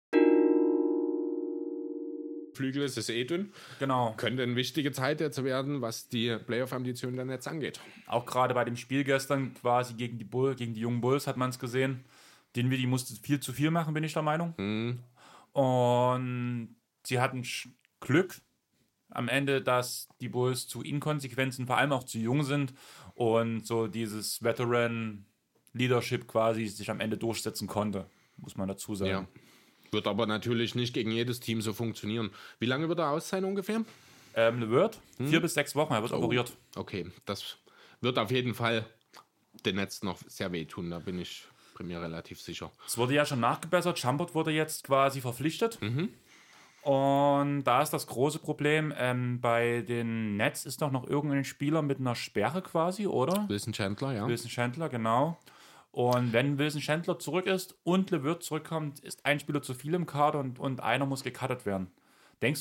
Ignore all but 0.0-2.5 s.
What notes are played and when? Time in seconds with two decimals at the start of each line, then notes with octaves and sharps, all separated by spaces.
0.13 D4 D#4 F4 F#4 A#4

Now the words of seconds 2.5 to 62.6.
Flügel ist es eh dünn. Genau. Könnte eine wichtige Zeit jetzt werden, was die Playoff-Ambitionen der Nets angeht. Auch gerade bei dem Spiel gestern quasi gegen die Bull, gegen die jungen Bulls hat man es gesehen. Dinwiddie musste viel zu viel machen, bin ich der Meinung. Und sie hatten Glück, am Ende, dass die Bulls zu inkonsequent sind, vor allem auch zu jung sind und so dieses Veteran Leadership quasi sich am Ende durchsetzen konnte, muss man dazu sagen. Ja. Wird aber natürlich nicht gegen jedes Team so funktionieren. Wie lange wird er aus sein ungefähr? Ähm, wird vier bis sechs Wochen, er wird operiert. Okay, das wird auf jeden Fall den Netz noch sehr wehtun, da bin ich mir relativ sicher. Es wurde ja schon nachgebessert. Chambert wurde jetzt quasi verpflichtet. Und da ist das große Problem, ähm, bei den Nets ist doch noch irgendein Spieler mit einer Sperre quasi, oder? Wilson Chandler, ja. Wilson Chandler, genau. Und wenn Wilson Chandler zurück ist und LeVert zurückkommt, ist ein Spieler zu viel im Kader und, und einer muss gecuttet werden. Denkst